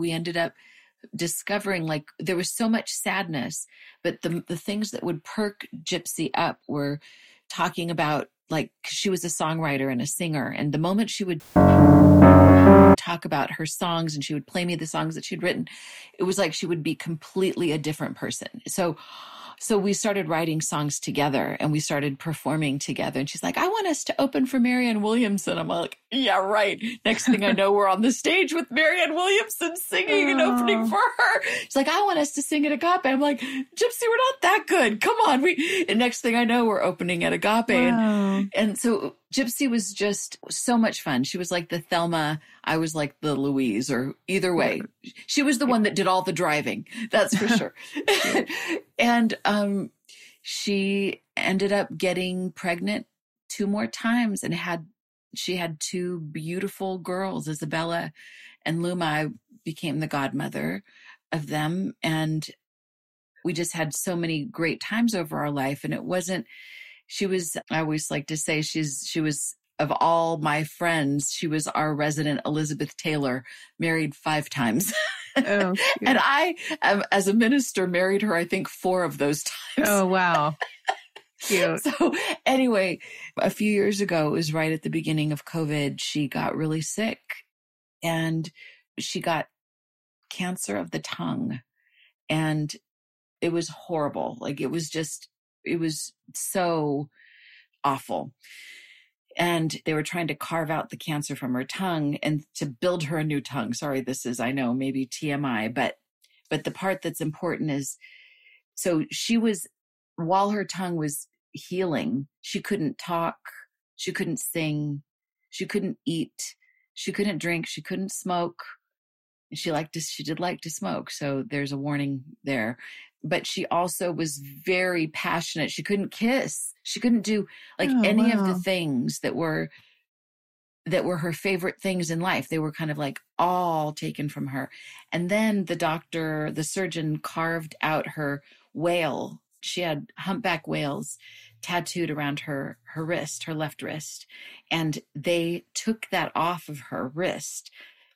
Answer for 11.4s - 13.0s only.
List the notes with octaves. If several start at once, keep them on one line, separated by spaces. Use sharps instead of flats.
F#1
D3
F#1
F#2
C#4
G3